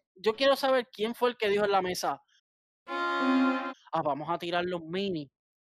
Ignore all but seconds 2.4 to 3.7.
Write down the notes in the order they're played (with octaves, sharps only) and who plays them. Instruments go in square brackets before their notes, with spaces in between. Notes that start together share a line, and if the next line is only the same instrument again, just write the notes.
[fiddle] C#4 D#5 [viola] F4
[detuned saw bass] C4